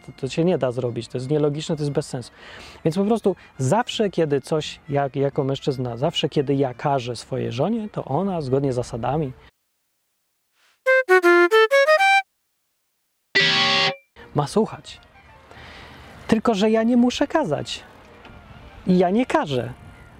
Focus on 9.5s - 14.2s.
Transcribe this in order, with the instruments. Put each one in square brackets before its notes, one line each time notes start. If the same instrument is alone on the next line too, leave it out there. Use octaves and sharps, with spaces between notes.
[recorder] C5
F#4
F4
A4
C#5
D#5
G5
[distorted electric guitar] G4 C#5